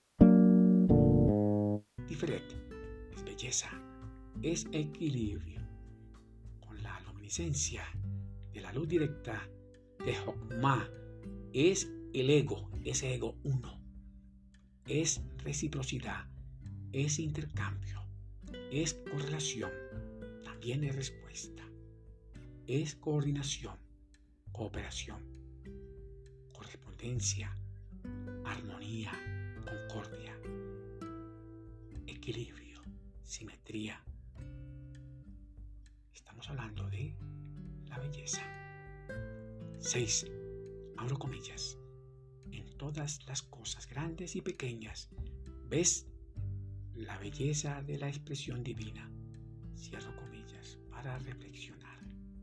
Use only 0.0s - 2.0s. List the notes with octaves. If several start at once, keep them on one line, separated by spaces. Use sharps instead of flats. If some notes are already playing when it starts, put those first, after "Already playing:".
F#3 A#3 D4
F1 A#2 D3
G#2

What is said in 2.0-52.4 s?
Diferente, es belleza, es equilibrio. Con la luminiscencia de la luz directa de Hokmah, es el ego, ese ego uno. Es reciprocidad, es intercambio, es correlación, también es respuesta. Es coordinación, cooperación, correspondencia, armonía, concordia, equilibrio, simetría. Estamos hablando de la belleza. 6. Abro comillas. En todas las cosas grandes y pequeñas ves la belleza de la expresión divina. Cierro comillas para reflexionar.